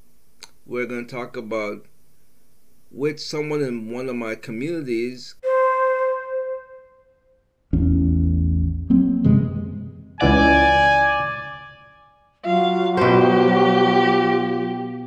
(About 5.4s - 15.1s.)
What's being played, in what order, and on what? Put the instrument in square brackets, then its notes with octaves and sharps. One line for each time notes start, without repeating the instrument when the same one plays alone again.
[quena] C5
[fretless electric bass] A1 E2 C#4
F#3 A#3 C4
F#2 C3 E3 G#3
[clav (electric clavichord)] C#2 E3 F#5 [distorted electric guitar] D5 [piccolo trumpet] G#5
[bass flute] F#3 [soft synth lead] F4 [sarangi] F5
[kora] B2 C5 [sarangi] G4